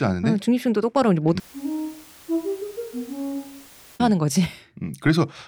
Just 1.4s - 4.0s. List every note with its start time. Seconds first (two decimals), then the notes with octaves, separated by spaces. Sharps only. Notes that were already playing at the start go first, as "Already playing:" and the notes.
1.54 C#4
1.65 D#4
2.29 E4
2.45 G4
2.61 G#4
2.77 A#4
2.93 B3
3.09 C#4